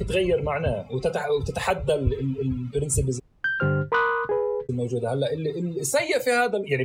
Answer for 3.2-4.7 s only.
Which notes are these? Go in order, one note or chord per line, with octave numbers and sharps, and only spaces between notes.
G6
G2 D3 G4 C5 F6
A#4 B5 C6 D6 D#6 F#6
G#4 B4